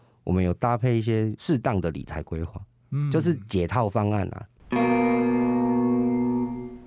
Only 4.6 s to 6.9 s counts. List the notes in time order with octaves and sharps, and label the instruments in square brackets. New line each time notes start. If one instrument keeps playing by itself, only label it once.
[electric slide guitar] B2 A#3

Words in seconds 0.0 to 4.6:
我们有搭配一些适当的理财规划，嗯，就是解套方案啊。